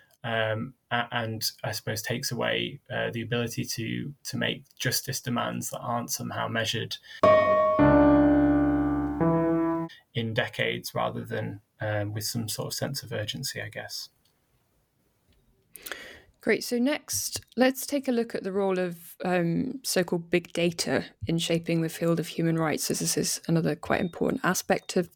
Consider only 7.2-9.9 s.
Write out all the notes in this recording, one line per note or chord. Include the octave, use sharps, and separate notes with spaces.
D#5 C#6
C#2 D4
E3